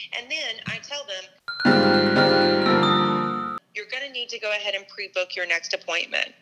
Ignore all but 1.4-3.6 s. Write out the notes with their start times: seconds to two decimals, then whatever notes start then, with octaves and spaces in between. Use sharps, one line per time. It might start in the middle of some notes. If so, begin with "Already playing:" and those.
1.48 F6
1.60 F#6
1.65 G#2 D#3 G3 C4 F4
1.71 F6
1.83 F#6
1.94 F6
2.07 F#6
2.16 G#2 D#3 G3 C4 F4 F6
2.29 F#6
2.42 F6
2.62 F6
2.66 G2 D3 F3 A#3 E6
2.83 D#6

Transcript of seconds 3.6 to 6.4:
you're going to need to go ahead and pre-book your next appointment.